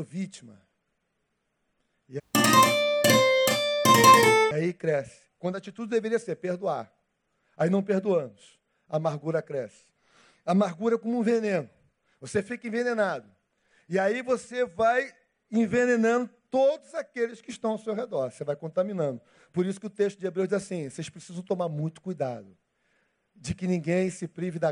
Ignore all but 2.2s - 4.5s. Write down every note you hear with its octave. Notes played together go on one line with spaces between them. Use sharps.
D4
D#4
C5
D5
D5
C5
D5
C5
A#4
C5
A#4
A4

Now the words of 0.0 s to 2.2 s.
vítima. E